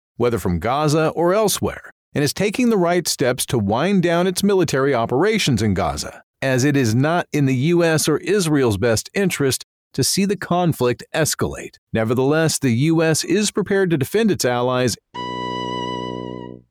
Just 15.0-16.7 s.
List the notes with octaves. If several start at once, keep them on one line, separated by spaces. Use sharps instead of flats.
B1 B5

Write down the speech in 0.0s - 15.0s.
whether from Gaza or elsewhere, and is taking the right steps to wind down its military operations in Gaza, as it is not in the U.S. or Israel's best interest to see the conflict escalate. Nevertheless, the U.S. is prepared to defend its allies